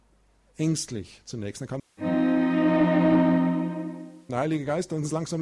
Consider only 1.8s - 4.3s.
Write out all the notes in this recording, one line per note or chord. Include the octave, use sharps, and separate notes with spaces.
F3 C4 D#4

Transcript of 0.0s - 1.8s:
ängstlich zunächst. Dann kam